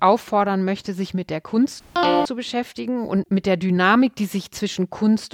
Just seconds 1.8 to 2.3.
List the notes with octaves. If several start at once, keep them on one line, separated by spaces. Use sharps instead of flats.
F4
F3 D4